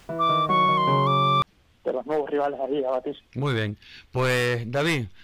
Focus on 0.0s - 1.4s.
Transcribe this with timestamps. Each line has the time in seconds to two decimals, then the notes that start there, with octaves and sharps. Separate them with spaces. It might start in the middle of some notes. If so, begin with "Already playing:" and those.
0.09 E3
0.19 D6
0.29 D#3
0.49 F#3 C#6
0.68 D#3
0.77 C6
0.87 C#3
1.07 D6